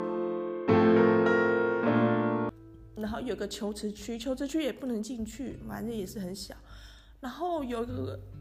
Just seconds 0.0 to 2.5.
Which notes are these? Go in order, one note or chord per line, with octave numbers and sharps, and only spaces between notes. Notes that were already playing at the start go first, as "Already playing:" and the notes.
Already playing: F3 A3 D#4 C5
A2 F3 A3 C4 A4
A#4
A#4
A#2 A3 D4